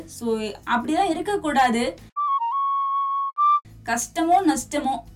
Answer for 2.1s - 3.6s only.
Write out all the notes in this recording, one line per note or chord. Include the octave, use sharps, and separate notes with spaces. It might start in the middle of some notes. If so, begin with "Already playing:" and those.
D6
C#6
A#5
C#6
D6